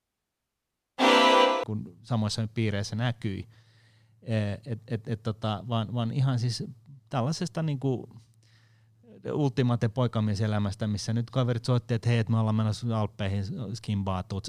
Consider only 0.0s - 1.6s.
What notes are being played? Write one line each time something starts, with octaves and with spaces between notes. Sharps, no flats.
A#3 C4 D4 E4 G4 B4